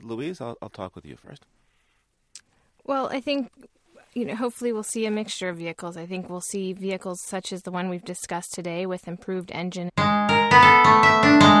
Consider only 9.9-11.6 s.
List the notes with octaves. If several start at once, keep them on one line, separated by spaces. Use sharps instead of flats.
G#3
A#4
B3
A4
A3
E5
D4
G#3